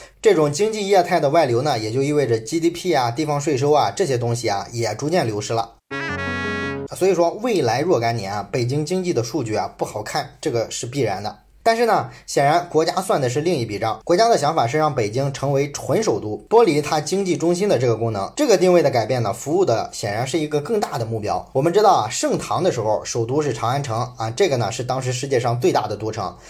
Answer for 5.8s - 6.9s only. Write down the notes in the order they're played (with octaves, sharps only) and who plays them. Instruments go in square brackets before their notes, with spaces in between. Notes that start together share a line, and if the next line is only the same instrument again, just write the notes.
[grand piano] C#3 [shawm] C#4
[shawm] E4
[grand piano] F#2 [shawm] D4
[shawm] C#4
[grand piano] B3
G#3
C#3